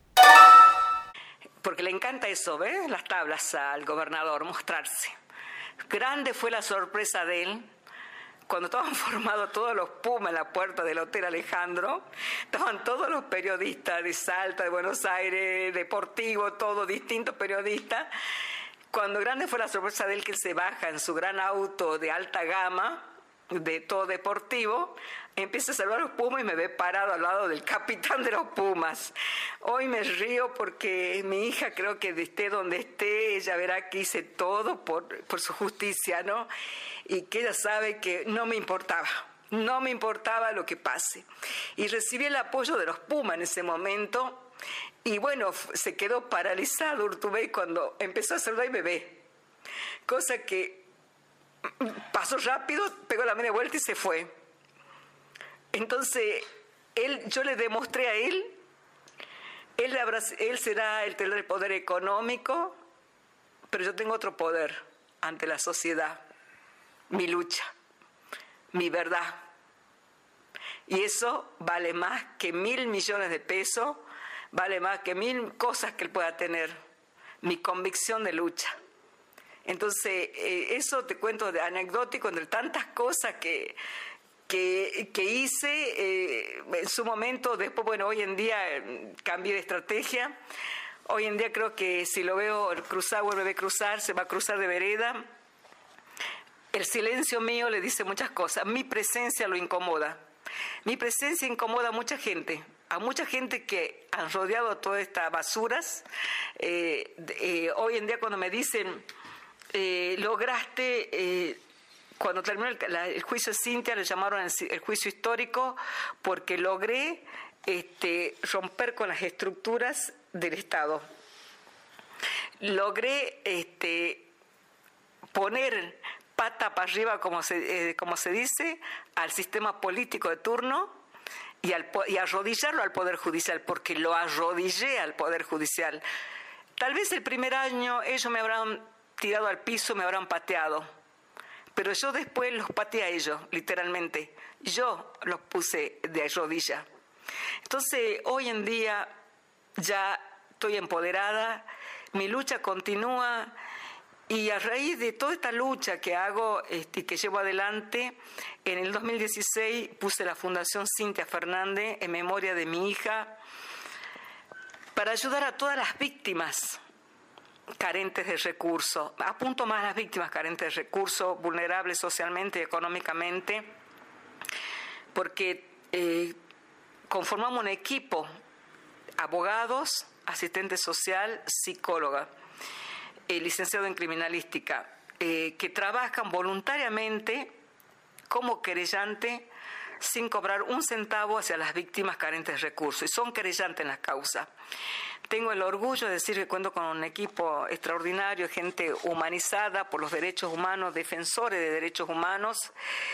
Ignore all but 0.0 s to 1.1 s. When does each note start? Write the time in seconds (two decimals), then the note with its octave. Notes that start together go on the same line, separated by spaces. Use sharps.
0.17 F#5
0.23 D5
0.29 A#5
0.35 E6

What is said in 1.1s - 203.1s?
Porque le encanta eso, ¿ves? Las tablas al gobernador, mostrarse. Grande fue la sorpresa de él cuando estaban formados todos los Pumas en la puerta del Hotel Alejandro, estaban todos los periodistas de Salta, de Buenos Aires, Deportivo, todos distintos periodistas. Cuando grande fue la sorpresa de él que se baja en su gran auto de alta gama, de todo deportivo, empieza a salvar los Pumas y me ve parado al lado del capitán de los Pumas. Hoy me río porque mi hija creo que esté donde esté, ella verá que hice todo por, por su justicia, ¿no? Y que ella sabe que no me importaba. No me importaba lo que pase. Y recibí el apoyo de los Pumas en ese momento. Y bueno, se quedó paralizado Urtubey cuando empezó a saludar y ve. Cosa que pasó rápido, pegó la media vuelta y se fue. Entonces, él, yo le demostré a él, él, será el tener poder económico, pero yo tengo otro poder ante la sociedad, mi lucha, mi verdad. Y eso vale más que mil millones de pesos, vale más que mil cosas que él pueda tener, mi convicción de lucha. Entonces, eh, eso te cuento de anecdótico, entre tantas cosas que, que, hice eh, en su momento, después, bueno, hoy en día eh, cambié de estrategia. Hoy en día creo que si lo veo cruzar, vuelve a cruzar, se va a cruzar de vereda. El silencio mío le dice muchas cosas. Mi presencia lo incomoda. Mi presencia incomoda a mucha gente, a mucha gente que han rodeado todas estas basuras. hoy en día cuando me dicen, eh, lograste, eh, cuando terminó el, juicio de Cintia, le llamaron el, juicio histórico, porque logré este, romper con las estructuras del Estado. Logré este, poner pata para arriba, como se, eh, como se dice, al sistema político de turno y, y arrodillarlo al Poder Judicial, porque lo arrodillé al Poder Judicial. Tal vez el primer año ellos me habrán tirado al piso, me habrán pateado. Pero yo después los pateé a ellos, literalmente. Yo los puse de rodilla. Entonces, hoy en día ya estoy empoderada, mi lucha continúa y a raíz de toda esta lucha que hago y este, que llevo adelante, en el 2016 puse la Fundación Cintia Fernández en memoria de mi hija para ayudar a todas las víctimas carentes de recursos. Apunto más a las víctimas carentes de recursos, vulnerables socialmente y económicamente, porque eh, conformamos un equipo, abogados, asistente social, psicóloga, eh, licenciado en criminalística, eh, que trabajan voluntariamente como querellante sin cobrar un centavo hacia las víctimas carentes de recursos y son querellantes en la causa. Tengo el orgullo de decir que cuento con un equipo extraordinario, gente humanizada por los derechos humanos, defensores de derechos humanos.